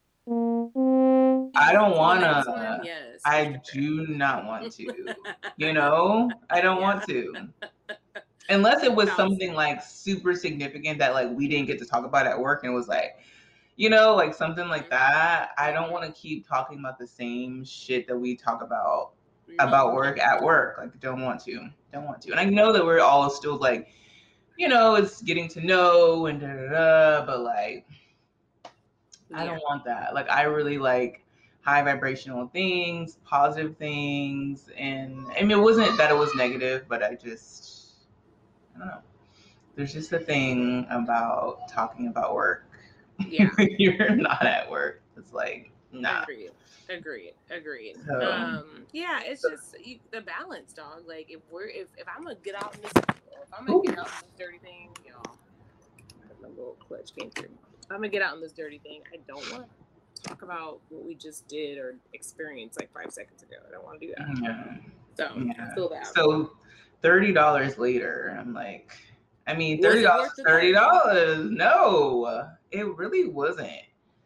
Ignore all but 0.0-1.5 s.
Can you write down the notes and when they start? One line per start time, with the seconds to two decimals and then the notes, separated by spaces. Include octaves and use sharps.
0.28 A#3
0.77 C4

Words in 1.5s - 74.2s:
I don't want to. Yes. I do not want to. you know, I don't yeah. want to. Unless it was something like super significant that like we didn't get to talk about at work and it was like, you know, like something like that. I don't want to keep talking about the same shit that we talk about about work at work. Like, don't want to, don't want to. And I know that we're all still like, you know, it's getting to know and da da da, but like, I don't want that. Like, I really like high vibrational things, positive things, and I mean, it wasn't that it was negative, but I just, I don't know. There's just a thing about talking about work. Yeah, you're not at work. It's like, nah. Agreed. Agreed. Agreed. So, um, yeah, it's just you, the balance, dog. Like if we're if, if I'm gonna get out in this, if I'm gonna Ooh. get out in this dirty thing, y'all. My little clutch came through. If I'm gonna get out in this dirty thing. I don't want to talk about what we just did or experienced like five seconds ago. I don't want to do that. Yeah. So yeah. I feel that. So thirty dollars later, I'm like, I mean, thirty dollars. Thirty dollars? No, it really wasn't.